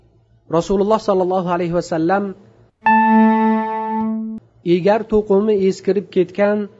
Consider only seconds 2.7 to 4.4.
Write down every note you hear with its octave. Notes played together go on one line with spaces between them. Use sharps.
A3 A5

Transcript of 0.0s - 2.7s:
رسول الله صلى الله عليه وسلم